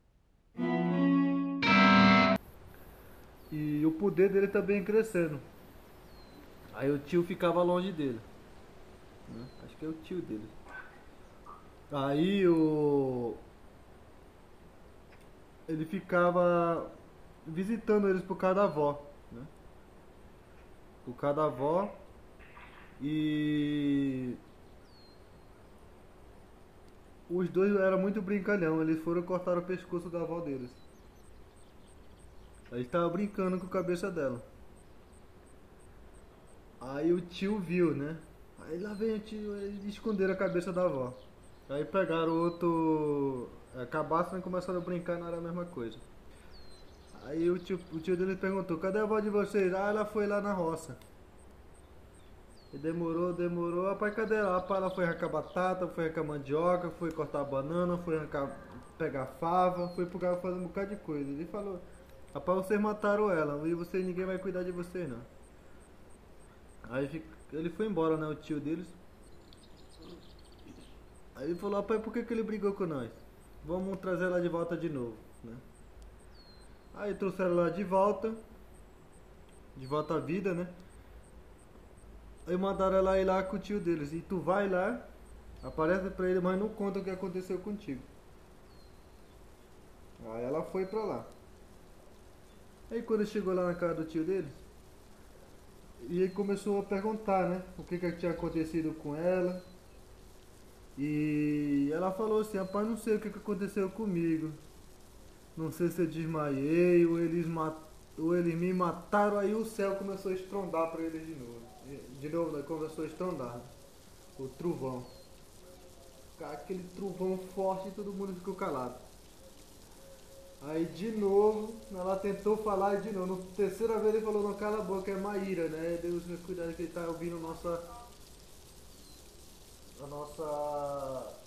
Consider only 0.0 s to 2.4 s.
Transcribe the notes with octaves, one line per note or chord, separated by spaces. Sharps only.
F3 B3 E4
C#4
G3 B3 C4 A#4 E5